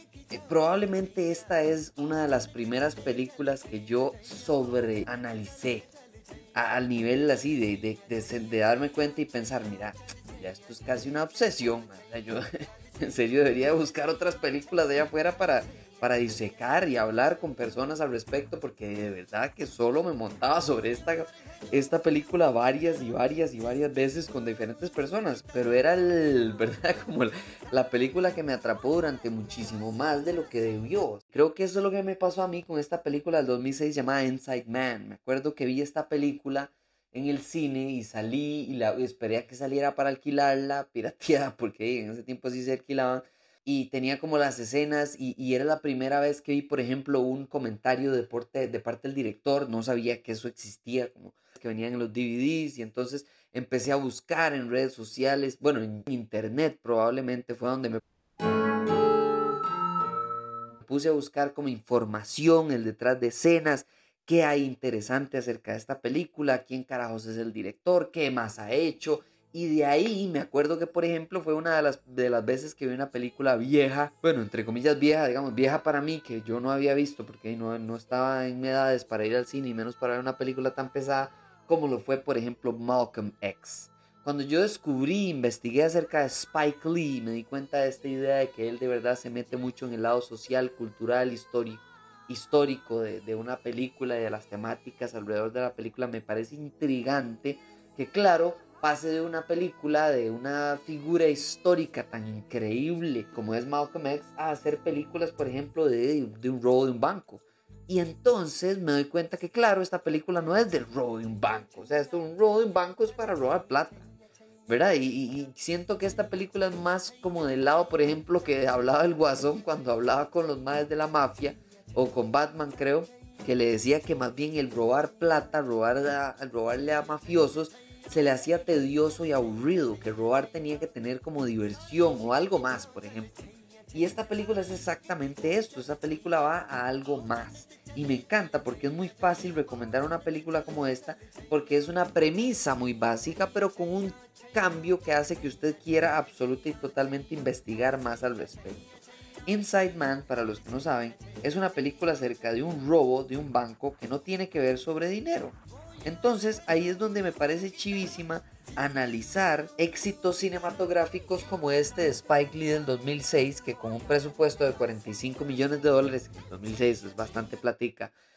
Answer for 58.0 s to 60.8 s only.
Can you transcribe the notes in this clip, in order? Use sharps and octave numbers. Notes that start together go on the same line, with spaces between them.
G#2 A3 C#4 B4 G#5
D3 G3 G#4 E6
F3 A#5
A#2